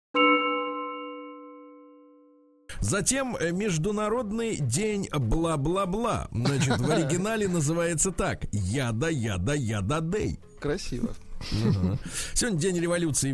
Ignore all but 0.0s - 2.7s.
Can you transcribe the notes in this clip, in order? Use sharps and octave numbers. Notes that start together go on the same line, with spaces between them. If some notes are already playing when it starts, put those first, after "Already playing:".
D4 B4 C6 E6 C#7 F7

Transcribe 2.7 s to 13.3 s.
затем э, Международный день бла-бла-бла. Значит, в оригинале называется так. Яда, яда, яда, дей. Красиво. Сегодня день революции